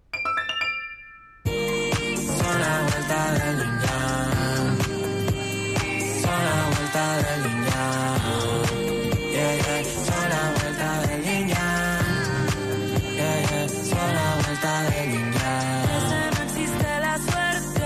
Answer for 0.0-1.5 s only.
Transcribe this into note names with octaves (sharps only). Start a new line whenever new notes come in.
D7
E6
A6
F7
D7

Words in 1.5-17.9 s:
Son la vuelta del yang. Son la vuelta del yang. Yeah, yeah. Son la vuelta del yang. Yeah, yeah. Son la vuelta del yin yang. Ese no existe la suerte.